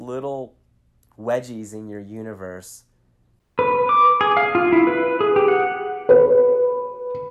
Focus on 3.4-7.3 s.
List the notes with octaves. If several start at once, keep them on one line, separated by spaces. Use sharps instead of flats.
B4
D6
G#4
F5
F4
E4
B4
G#4
G4
F#5
B4